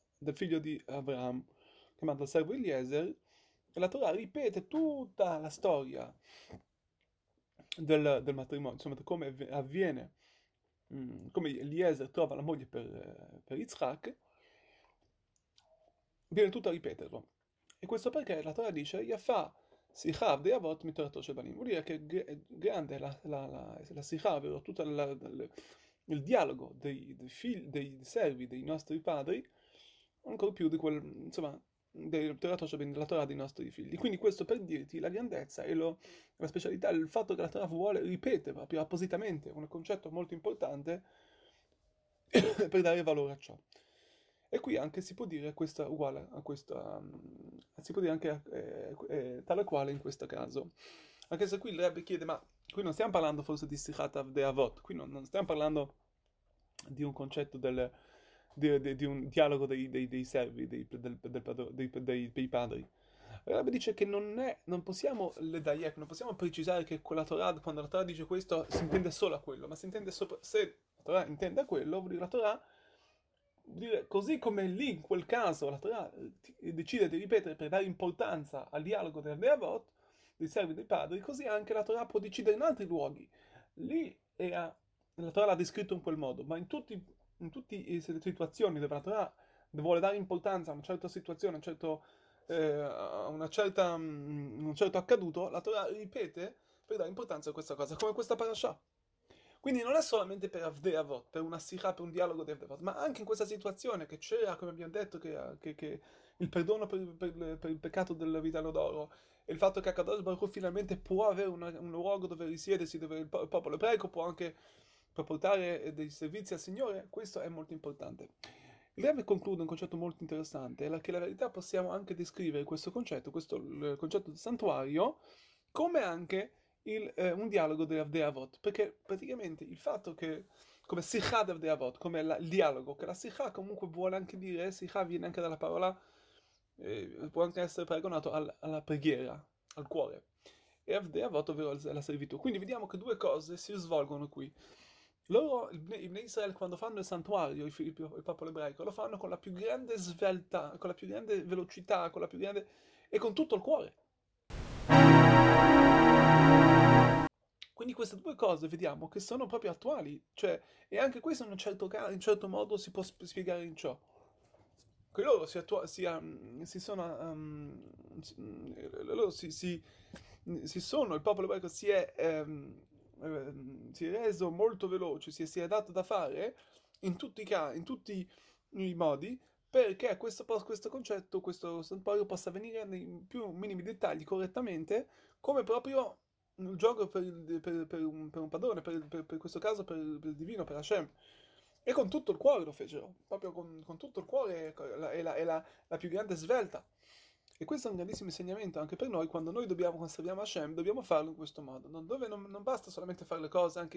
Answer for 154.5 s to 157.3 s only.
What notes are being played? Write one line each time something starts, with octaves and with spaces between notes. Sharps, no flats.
B2 D#3 C#4 E4 G5 A#5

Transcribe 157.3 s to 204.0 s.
Quindi queste due cose vediamo che sono proprio attuali, cioè, e anche questo in un certo, in certo modo si può spiegare in ciò. Che loro si, attua- si, um, si sono, um, loro si, si, si, sono, il popolo ebraico si è, um, si è reso molto veloce, si è, si è dato da fare, in tutti i, ca- in tutti i modi perché questo, questo concetto, questo santuario possa avvenire nei più minimi dettagli correttamente, come proprio il gioco per, il, per, per, un, per un, padrone, per, questo caso per, il divino, per Hashem. E con tutto il cuore lo fecero, proprio con, con tutto il cuore è la, la, la, più grande svelta. E questo è un grandissimo insegnamento anche per noi, quando noi dobbiamo, quando serviamo Hashem, dobbiamo farlo in questo modo, non, dove non, non basta solamente fare le cose anche